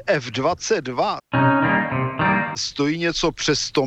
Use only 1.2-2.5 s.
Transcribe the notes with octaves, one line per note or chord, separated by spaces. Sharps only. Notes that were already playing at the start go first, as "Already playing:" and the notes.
C3 C#4 D#4
D#3 G3 A#3
C3
D#3 G3 A#3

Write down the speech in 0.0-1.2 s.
F-22